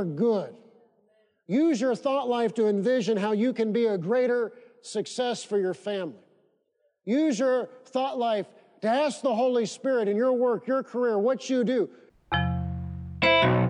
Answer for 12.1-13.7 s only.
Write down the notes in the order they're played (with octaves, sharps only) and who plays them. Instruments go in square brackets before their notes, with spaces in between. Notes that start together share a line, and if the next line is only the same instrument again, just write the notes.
[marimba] E2 C3 F3
[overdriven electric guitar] E4 [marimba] C5
[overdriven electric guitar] B1 [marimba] F#4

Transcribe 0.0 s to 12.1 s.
good. Use your thought life to envision how you can be a greater success for your family. Use your thought life to ask the Holy Spirit in your work, your career, what you do.